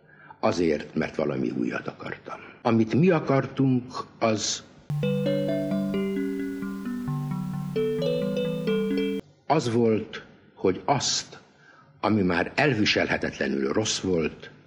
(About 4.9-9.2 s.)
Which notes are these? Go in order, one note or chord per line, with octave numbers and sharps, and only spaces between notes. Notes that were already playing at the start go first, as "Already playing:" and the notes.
Already playing: D3
G3 B4
D4 C#5
D4 E5
G3 E5
G3 G4
C#4
C#4
G3
B3
D3
F#3
D3
B3 A4
E3 C#5
B4
G3
B4
E3
G3 A4
C#4
A4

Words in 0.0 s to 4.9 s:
azért, mert valami újat akartam. Amit mi akartunk, az